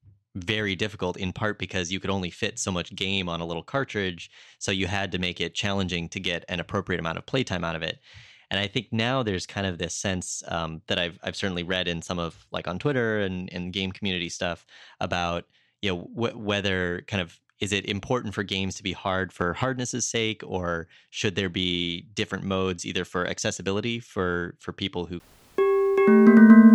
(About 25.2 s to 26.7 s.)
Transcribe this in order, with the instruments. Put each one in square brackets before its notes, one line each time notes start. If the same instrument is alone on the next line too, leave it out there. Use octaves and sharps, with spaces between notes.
[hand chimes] G4
G4
A3
A#3
A3
A#3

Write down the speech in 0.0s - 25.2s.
very difficult in part because you could only fit so much game on a little cartridge so you had to make it challenging to get an appropriate amount of playtime out of it. And i think now there's kind of this sense um, that I've, I've certainly read in some of like on twitter and, and game community stuff about you know wh- whether kind of is it important for games to be hard for hardness's sake or should there be different modes either for accessibility for for people who